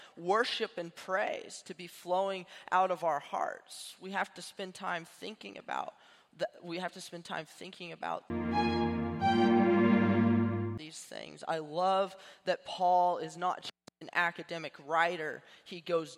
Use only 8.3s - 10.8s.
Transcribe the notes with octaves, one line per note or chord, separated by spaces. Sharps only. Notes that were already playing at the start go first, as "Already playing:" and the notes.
Already playing: F2 D#3 A#3 F4
G#5
G#2 G3 A#3 F4 G5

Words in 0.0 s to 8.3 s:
worship and praise to be flowing out of our hearts we have to spend time thinking about that we have to spend time thinking about